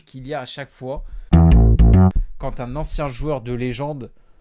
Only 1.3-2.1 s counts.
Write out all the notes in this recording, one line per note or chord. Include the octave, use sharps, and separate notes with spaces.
E2
A1
A1
F#2